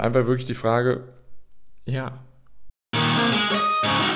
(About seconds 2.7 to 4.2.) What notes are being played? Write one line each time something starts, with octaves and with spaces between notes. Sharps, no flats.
A#2 D#3
C3 A#3
G#3
C#5 D#5
G#2 C#3
D#4 F#4